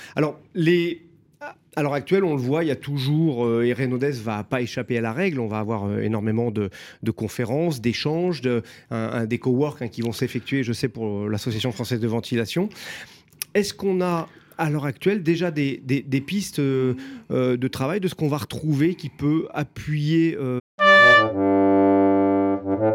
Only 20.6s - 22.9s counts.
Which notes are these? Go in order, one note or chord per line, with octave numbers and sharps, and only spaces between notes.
G3 D5
B2
A2
G2
G2
A2